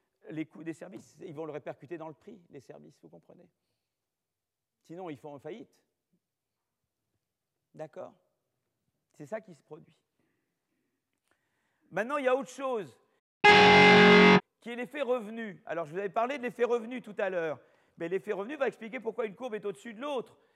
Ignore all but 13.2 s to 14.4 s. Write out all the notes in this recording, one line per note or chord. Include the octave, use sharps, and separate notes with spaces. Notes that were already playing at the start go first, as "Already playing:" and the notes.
F#3 G#4